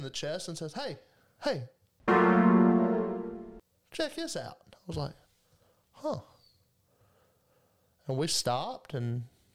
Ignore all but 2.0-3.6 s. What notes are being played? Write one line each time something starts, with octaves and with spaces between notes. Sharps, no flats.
F#3 G3 A3 A#3 F4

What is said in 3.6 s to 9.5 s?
check this out." I was like, "Huh." And we stopped and